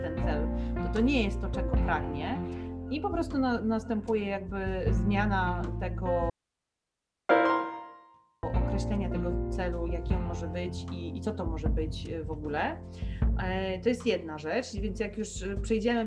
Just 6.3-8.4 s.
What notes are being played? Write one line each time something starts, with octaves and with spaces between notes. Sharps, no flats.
E4 A#4 C5 D5 F5
A#5 C6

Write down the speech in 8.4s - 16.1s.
określenia tego celu, jaki on może być i, i co to może być w ogóle. E, to jest jedna rzecz, więc jak już przejdziemy